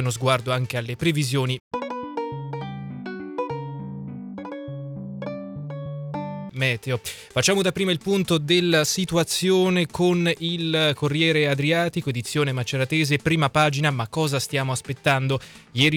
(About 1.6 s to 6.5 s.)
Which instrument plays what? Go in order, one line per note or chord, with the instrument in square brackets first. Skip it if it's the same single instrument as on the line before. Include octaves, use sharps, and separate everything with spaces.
[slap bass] B3 [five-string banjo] B4
[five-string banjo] C#5
B4
[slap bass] D4
[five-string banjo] A#4
[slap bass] C#3
[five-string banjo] A#4
[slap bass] G3 [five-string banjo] G4
[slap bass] B3
[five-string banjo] F#4
[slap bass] D4
[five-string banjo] B4
[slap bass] C#3 [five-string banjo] A#4
[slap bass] G3
B3
[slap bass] D4 [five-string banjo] C#5
[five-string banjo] B4
C#5
[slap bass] C#3
G3
[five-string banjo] C#5
[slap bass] C#4 [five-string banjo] D5
[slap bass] D3
[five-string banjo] C#5
[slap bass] D3
[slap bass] G3 [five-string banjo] D4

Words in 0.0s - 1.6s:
uno sguardo anche alle previsioni